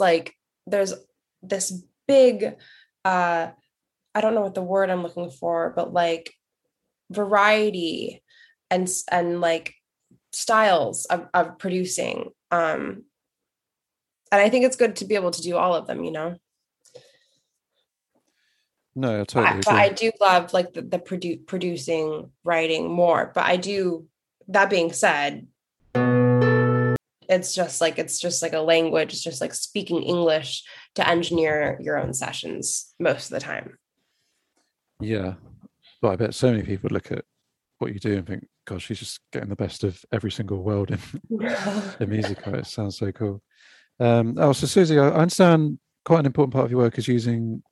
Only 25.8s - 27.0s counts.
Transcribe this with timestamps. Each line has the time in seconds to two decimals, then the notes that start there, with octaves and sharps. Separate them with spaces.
25.95 B2
26.41 A4